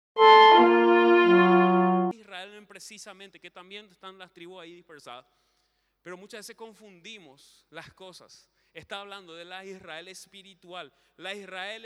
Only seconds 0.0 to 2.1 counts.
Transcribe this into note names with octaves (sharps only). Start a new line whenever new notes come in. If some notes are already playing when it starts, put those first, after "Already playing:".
A4 C6
A#3 F4
F#3